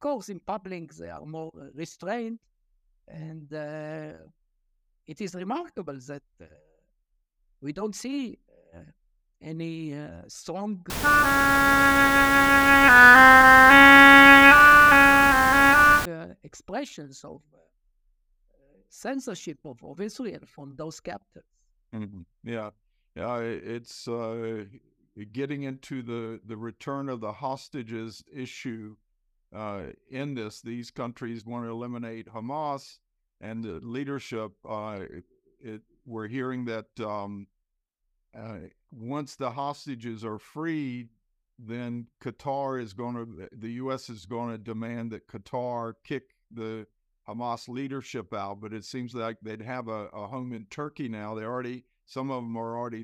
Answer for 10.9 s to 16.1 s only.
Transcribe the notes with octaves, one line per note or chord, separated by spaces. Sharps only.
D4
C#4
B3
C4
C4
C#4
D4
C#4
C4
C#4
D4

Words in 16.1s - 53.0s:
uh, expressions of censorship of, of Israel from those captors. Mm-hmm. Yeah. Yeah, it's getting into the, the return of the hostages issue uh, in this. These countries want to eliminate Hamas, and the leadership. Uh, it, we're hearing that um, uh, once the hostages are freed, then Qatar is going to, the U.S. is going to demand that Qatar kick the Hamas leadership out. But it seems like they'd have a, a home in Turkey now. They already, some of them are already